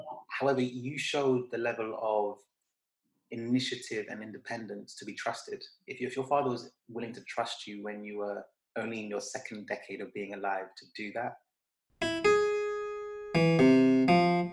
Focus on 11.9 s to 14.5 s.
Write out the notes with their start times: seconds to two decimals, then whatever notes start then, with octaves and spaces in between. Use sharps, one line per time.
12.02 E4
12.25 G#4
13.35 E3
13.59 C3
14.08 F3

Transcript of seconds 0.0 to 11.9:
However, you showed the level of initiative and independence to be trusted. If, if your father was willing to trust you when you were only in your second decade of being alive to do that,